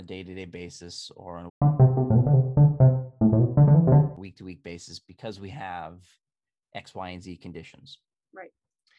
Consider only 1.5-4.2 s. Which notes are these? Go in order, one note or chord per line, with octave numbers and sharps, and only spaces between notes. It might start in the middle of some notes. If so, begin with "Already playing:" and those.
D3
C3
C3
A2
B2
D3
C3
D3
C3
A2
A2
B2
D3
D3
E3
C3
D3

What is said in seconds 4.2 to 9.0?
week-to-week basis because we have X, Y, and Z conditions. Right.